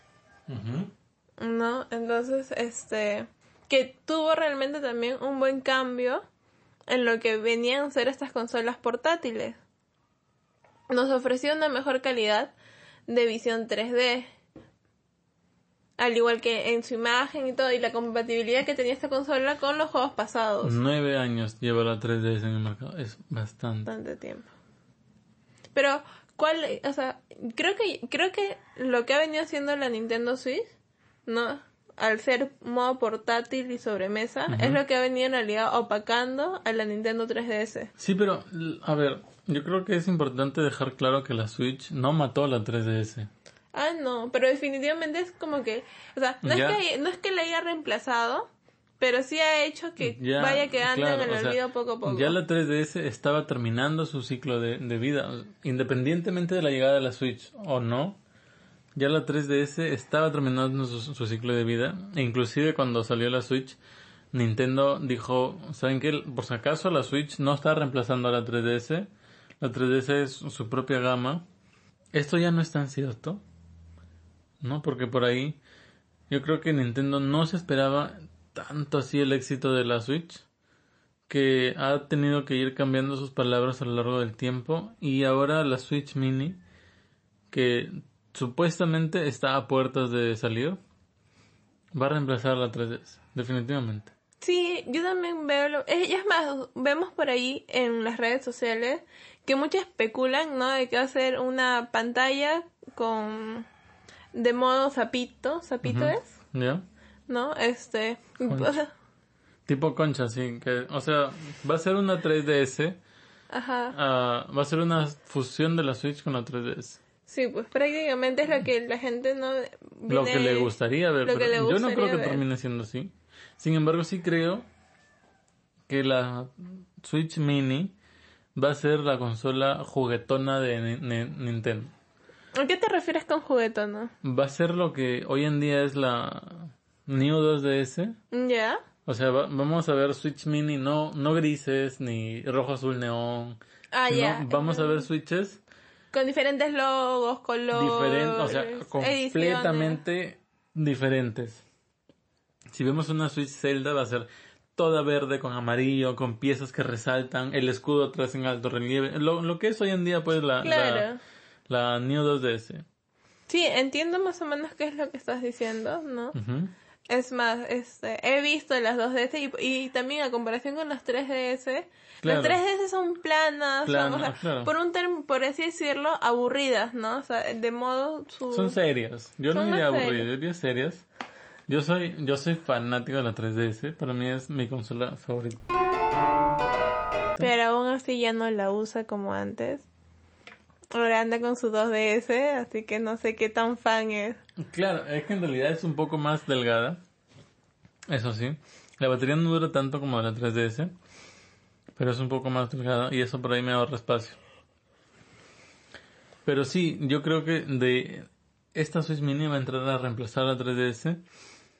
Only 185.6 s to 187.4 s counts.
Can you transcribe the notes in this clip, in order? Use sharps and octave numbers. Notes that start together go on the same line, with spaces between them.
F4 F#4
A4 F5 A5
B2 D3 D#3 A4
B3 B4
A2 B4 D#5 F5
A2 G#4 D#5